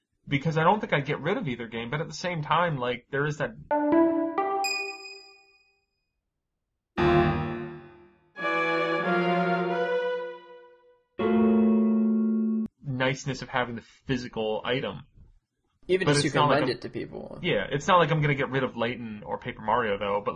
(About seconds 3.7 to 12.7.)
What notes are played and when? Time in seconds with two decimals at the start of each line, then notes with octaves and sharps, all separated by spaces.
3.71 D4
3.92 E4
4.38 G4
4.64 D#7
6.97 G1 D#2 F4
8.38 E3 F#4 D5 G#5
9.01 F3 F#3 F4 A#4 F5
9.67 B4
11.19 A3 F4 F#4 A4 A#4 C#5